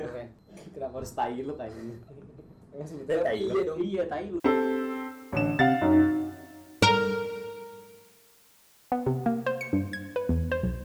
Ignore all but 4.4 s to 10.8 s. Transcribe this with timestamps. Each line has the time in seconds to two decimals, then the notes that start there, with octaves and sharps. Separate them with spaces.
4.44 C4 G4 A4
5.32 A1 D3 E7
5.59 C3 F5 F#5 A6
5.81 F#2 D#4
6.82 A#4
8.92 B3
9.06 C3
9.26 A#3
9.46 C5
9.61 C#7
9.73 G2
9.93 G#6
10.16 B4
10.29 E2
10.52 C5
10.63 B1